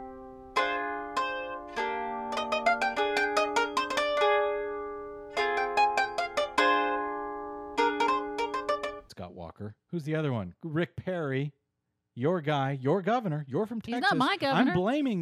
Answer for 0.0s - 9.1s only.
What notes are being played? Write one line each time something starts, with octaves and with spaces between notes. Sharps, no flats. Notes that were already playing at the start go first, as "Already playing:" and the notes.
Already playing: C4 G4
D4 F4 G#4 C5
C5
A#3 D4 G4
D5
D#5
D#5
F5
G5
D4 G#4
G5
D#5
A#4
C5
C5
D5
D4 G#4
C4 F4 G#4 F5
G5
G#5
G5
F5
D5
D4 F4 G#4 C5
D4 G#4 A#4
A#4
C5
A#4
C5
D5
D5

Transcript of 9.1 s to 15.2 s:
Scott Walker. Who's the other one? Rick Perry, your guy, your governor. You're from Texas. He's not my governor. I'm blaming